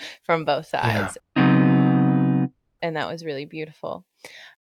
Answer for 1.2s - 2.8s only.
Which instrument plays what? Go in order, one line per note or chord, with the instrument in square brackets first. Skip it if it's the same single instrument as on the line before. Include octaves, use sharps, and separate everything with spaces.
[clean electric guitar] C#3 F#3 B3 C4 D#4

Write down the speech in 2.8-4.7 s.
Yeah. And that was really beautiful.